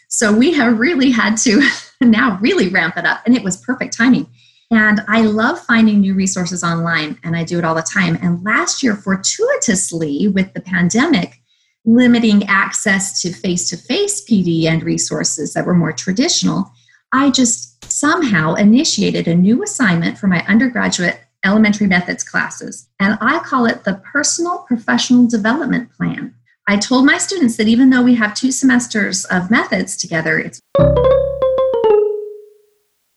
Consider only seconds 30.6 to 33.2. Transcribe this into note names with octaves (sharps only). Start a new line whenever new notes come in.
C#5
C2 C3 E3 D5
B4
C5
C#5
C5
C5
A#4
A4
G#4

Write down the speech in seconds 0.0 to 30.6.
So we have really had to now really ramp it up, and it was perfect timing. And I love finding new resources online, and I do it all the time. And last year, fortuitously, with the pandemic, limiting access to face to face PD and resources that were more traditional, I just somehow initiated a new assignment for my undergraduate elementary methods classes. And I call it the Personal Professional Development Plan. I told my students that even though we have two semesters of methods together, it's